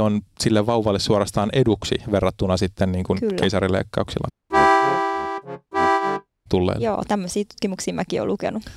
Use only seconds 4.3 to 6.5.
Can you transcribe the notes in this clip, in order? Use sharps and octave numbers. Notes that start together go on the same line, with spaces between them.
D2 E4 G4
C#3 F3
D2
C#3 F3
F2 E4 G4
D3 G3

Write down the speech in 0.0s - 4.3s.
on sille vauvalle suorastaan eduksi verrattuna sitten niin kuin Kyllä. keisarileikkauksilla